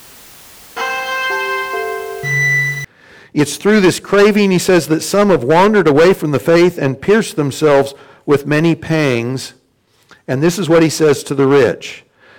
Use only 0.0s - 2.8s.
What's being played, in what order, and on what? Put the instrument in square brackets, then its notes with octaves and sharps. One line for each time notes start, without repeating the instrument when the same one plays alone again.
[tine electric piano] A#4 F#5 G5 [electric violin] C5
[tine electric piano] G4 F#5 A5
G4 A4 F5
[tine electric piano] C#3 [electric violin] B6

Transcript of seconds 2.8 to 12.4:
It's through this craving, he says, that some have wandered away from the faith and pierced themselves with many pangs. And this is what he says to the rich